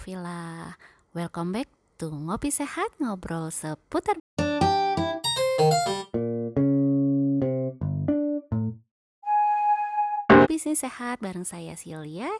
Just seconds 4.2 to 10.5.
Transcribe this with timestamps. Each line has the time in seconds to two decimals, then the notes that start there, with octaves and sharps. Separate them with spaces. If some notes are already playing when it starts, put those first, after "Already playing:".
4.38 D4
4.61 G4
4.97 E4
5.24 A#5
5.36 C5
5.58 D#3
5.71 F5
5.86 G3
6.14 A#2
6.57 C#3
7.42 C3
7.81 G1
8.08 D4
8.52 A2
9.23 G#5
10.29 A#1 C3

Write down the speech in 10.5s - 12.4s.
bisnis sehat bareng saya Silya